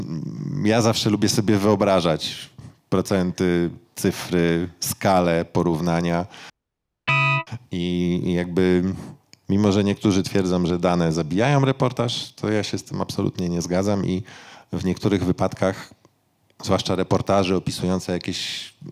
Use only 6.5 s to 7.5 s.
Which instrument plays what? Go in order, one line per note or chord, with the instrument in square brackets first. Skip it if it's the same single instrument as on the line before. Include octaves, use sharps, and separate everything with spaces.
[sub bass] C#3 [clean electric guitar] E4 [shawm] D#6